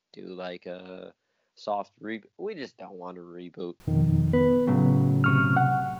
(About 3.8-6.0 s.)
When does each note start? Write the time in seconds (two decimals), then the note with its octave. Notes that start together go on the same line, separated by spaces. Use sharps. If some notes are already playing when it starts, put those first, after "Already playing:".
3.87 F2 B2 D#3
4.33 B3 B4
4.67 A2 C#3 F#3
5.24 C3 C#6 F6
5.57 F#5